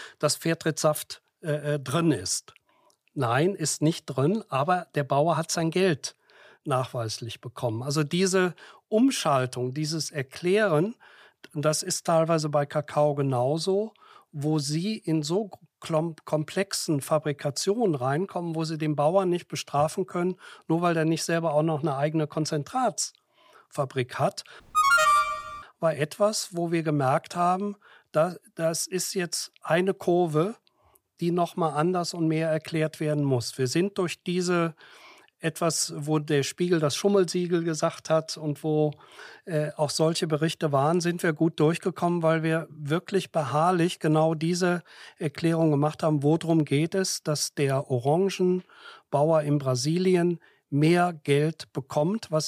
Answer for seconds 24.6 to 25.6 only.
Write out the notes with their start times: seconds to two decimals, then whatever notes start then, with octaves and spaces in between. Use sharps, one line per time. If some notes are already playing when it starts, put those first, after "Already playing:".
24.76 D#6
24.83 C#6
24.91 F6
24.98 D#5
25.05 D6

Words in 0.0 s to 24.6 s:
dass Fairtrade-Saft äh, äh, drin ist. Nein, ist nicht drin, aber der Bauer hat sein Geld nachweislich bekommen. Also diese Umschaltung, dieses Erklären, das ist teilweise bei Kakao genauso, wo sie in so komplexen Fabrikationen reinkommen, wo sie den Bauern nicht bestrafen können, nur weil der nicht selber auch noch eine eigene Konzentratsfabrik hat,